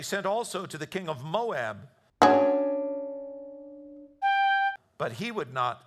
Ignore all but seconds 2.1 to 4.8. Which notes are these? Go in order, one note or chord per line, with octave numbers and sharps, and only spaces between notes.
C#4 D4 F#4 G#4
G5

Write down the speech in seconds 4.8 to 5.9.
but he would not